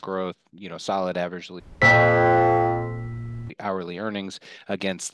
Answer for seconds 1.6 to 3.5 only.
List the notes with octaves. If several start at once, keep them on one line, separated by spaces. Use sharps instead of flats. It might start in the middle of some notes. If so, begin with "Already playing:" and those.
F2 A#2 E6 B6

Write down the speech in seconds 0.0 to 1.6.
growth, you know, solid average